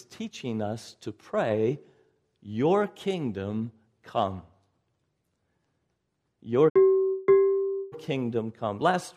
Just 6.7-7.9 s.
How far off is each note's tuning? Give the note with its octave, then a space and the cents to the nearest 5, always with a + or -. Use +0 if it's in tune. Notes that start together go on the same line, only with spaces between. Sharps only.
G4 -40
G4 -5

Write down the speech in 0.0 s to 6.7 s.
teaching us to pray your kingdom come. Your